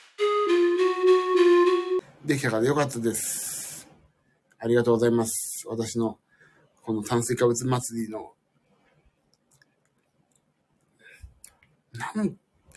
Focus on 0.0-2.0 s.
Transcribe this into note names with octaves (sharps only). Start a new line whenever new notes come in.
G#4
F4
F#4
F#4
F4
F#4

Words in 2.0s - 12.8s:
できたからよかったです。ありがとうございます。私の、この炭水化物祭りの、なん、